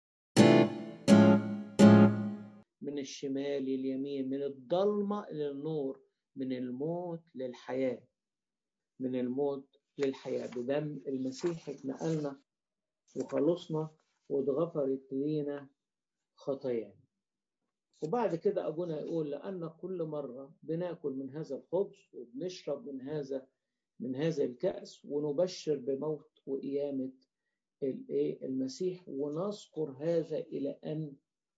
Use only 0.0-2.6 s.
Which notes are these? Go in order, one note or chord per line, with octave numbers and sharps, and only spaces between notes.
C3 E3 A3 D4 F4
A2 F3 G#3 C#4
A2 F3 G#3 C#4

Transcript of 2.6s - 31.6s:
من الشمال لليمين من الضلمة للنور من الموت للحياة. من الموت للحياة. بدم المسيح اتنقلنا وخلصنا واتغفرت لينا خطايانا. وبعد كده أبونا يقول لأن كل مرة بناكل من هذا الخبز وبنشرب من هذا من هذا الكأس ونبشر بموت وقيامة المسيح ونذكر هذا إلى أن